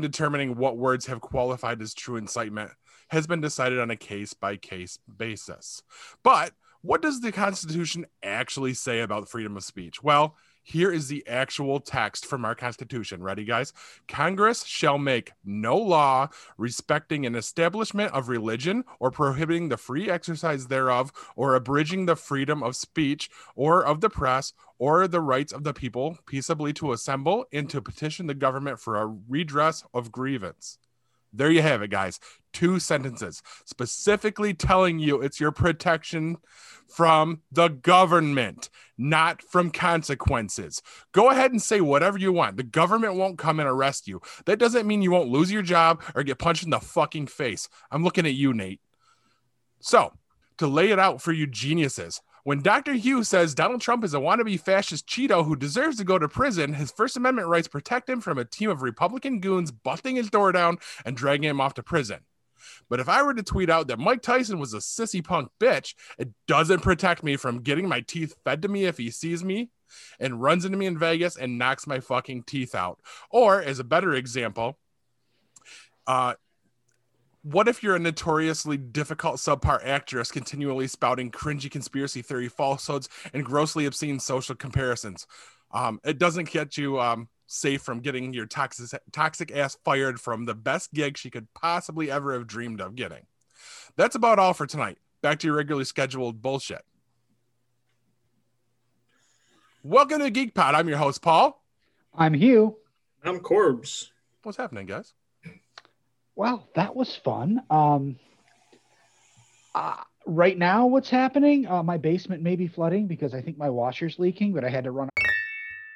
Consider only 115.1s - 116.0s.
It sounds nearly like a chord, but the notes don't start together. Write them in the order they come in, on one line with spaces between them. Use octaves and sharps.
C#7 E7 A#6 A6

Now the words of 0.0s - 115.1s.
determining what words have qualified as true incitement has been decided on a case by case basis. But what does the constitution actually say about freedom of speech? Well here is the actual text from our constitution ready guys congress shall make no law respecting an establishment of religion or prohibiting the free exercise thereof or abridging the freedom of speech or of the press or the rights of the people peaceably to assemble and to petition the government for a redress of grievance. There you have it, guys. Two sentences specifically telling you it's your protection from the government, not from consequences. Go ahead and say whatever you want. The government won't come and arrest you. That doesn't mean you won't lose your job or get punched in the fucking face. I'm looking at you, Nate. So, to lay it out for you geniuses, when Dr. Hugh says Donald Trump is a wannabe fascist Cheeto who deserves to go to prison, his First Amendment rights protect him from a team of Republican goons busting his door down and dragging him off to prison. But if I were to tweet out that Mike Tyson was a sissy punk bitch, it doesn't protect me from getting my teeth fed to me if he sees me and runs into me in Vegas and knocks my fucking teeth out. Or, as a better example, uh, what if you're a notoriously difficult subpar actress continually spouting cringy conspiracy theory falsehoods and grossly obscene social comparisons? Um, it doesn't get you um, safe from getting your toxic, toxic ass fired from the best gig she could possibly ever have dreamed of getting. That's about all for tonight. Back to your regularly scheduled bullshit. Welcome to Geek Pod. I'm your host, Paul. I'm Hugh. I'm Corbs. What's happening, guys? Well, that was fun. Um, uh, right now, what's happening? Uh, my basement may be flooding because I think my washer's leaking, but I had to run